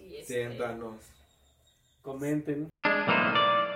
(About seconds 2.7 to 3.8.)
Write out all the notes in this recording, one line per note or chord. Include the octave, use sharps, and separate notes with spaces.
G#3 D4
B1 A2 E3 A#3 D#4 C5
D5